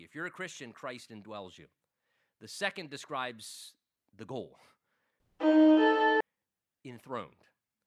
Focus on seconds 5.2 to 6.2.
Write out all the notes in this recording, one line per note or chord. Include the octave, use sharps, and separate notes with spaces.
D#4
A4